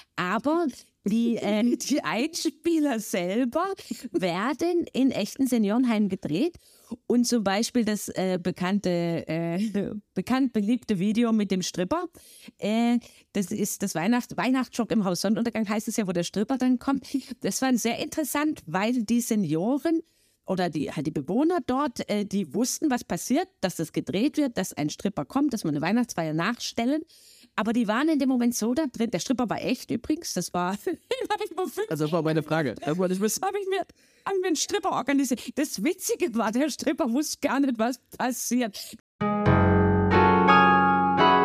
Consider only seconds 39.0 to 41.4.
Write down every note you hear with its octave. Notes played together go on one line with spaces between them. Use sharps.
G#3
F#1
C#4 F4 F#4 A4 A#4
C#5 G#5 D#6 F6
C#4 F#4 G#4 E5 F#5 B5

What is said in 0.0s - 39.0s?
Aber die, äh, die Einspieler selber werden in echten Seniorenheimen gedreht. Und zum Beispiel das äh, bekannte, äh, bekannt beliebte Video mit dem Stripper. Äh, das ist das Weihnacht, Weihnachtsschock im Haus Sonnenuntergang heißt es ja, wo der Stripper dann kommt. Das war sehr interessant, weil die Senioren oder die, halt die Bewohner dort, äh, die wussten, was passiert, dass das gedreht wird, dass ein Stripper kommt, dass wir eine Weihnachtsfeier nachstellen. Aber die waren in dem Moment so da drin. Der Stripper war echt übrigens. Das war, hab ich Also das war meine Frage. Da wollte ich wissen. habe ich mir, haben wir einen Stripper organisiert. Das Witzige war, der Stripper wusste gar nicht, was passiert.